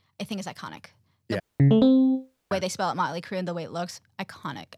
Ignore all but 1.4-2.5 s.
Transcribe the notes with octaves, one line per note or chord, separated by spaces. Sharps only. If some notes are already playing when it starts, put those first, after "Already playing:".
C#3
A3
C4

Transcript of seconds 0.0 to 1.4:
I think is iconic. The Yeah.